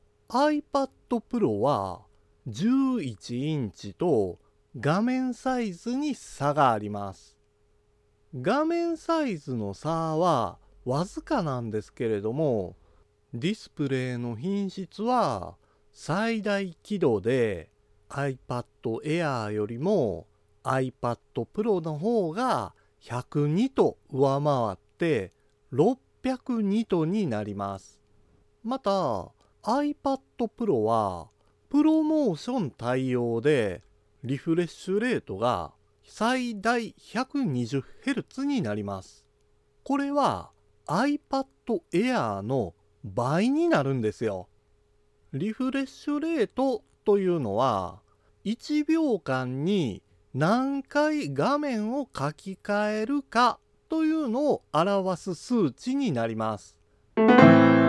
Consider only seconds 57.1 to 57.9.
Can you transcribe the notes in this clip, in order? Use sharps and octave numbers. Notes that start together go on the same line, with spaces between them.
A3
B3
A2 E3 C4